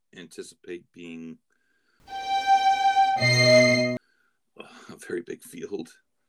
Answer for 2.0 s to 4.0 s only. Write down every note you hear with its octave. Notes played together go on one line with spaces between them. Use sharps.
G5
B2 D#5 C7